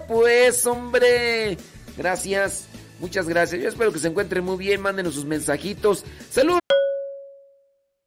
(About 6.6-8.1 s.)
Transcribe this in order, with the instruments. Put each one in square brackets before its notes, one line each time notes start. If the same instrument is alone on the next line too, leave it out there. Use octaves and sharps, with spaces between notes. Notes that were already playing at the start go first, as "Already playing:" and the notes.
[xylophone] C#5